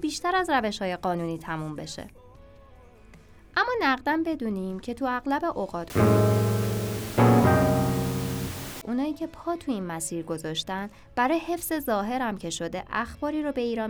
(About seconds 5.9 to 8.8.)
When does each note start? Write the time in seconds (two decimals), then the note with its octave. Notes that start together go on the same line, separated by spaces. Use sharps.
5.95 F#2 A2 G#3
7.18 A#2 F#3 B3 C#4 G#4 A4
7.43 C2 F#2 D#5 G5